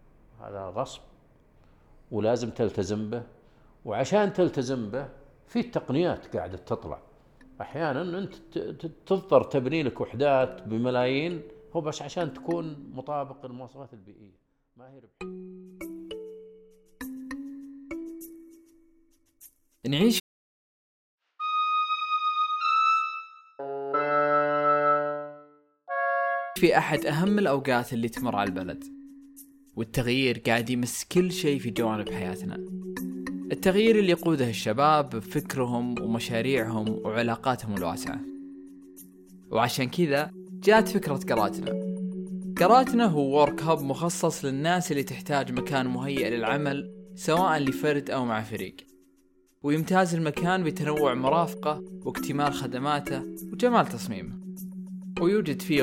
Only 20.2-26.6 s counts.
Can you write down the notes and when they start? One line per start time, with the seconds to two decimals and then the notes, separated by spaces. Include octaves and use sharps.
21.40 D#6
22.61 E6
23.59 C#3
23.94 D3 E6
25.90 C#5 F5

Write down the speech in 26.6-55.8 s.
في أحد أهم الأوقات اللي تمر على البلد. والتغيير قاعد يمس كل شيء في جوانب حياتنا. التغيير اللي يقوده الشباب بفكرهم ومشاريعهم وعلاقاتهم الواسعة. وعشان كذا جات فكرة قراتنا. قراتنا هو وورك هاب مخصص للناس اللي تحتاج مكان مهيئ للعمل سواء لفرد أو مع فريق. ويمتاز المكان بتنوع مرافقه واكتمال خدماته وجمال تصميمه. ويوجد فيه